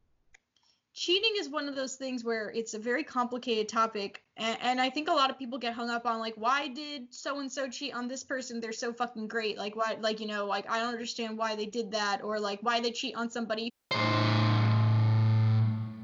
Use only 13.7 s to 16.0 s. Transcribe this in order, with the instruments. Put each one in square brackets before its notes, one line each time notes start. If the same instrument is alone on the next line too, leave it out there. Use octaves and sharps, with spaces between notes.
[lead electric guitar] A2 C5